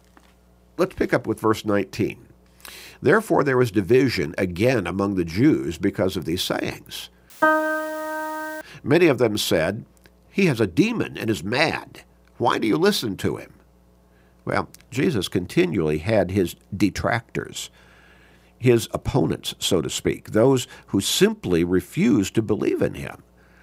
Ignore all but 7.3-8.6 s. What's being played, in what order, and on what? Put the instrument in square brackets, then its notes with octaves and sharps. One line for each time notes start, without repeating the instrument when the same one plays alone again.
[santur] D#4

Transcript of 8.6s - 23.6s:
Many of them said, He has a demon and is mad. Why do you listen to him? Well, Jesus continually had his detractors, his opponents, so to speak, those who simply refused to believe in him.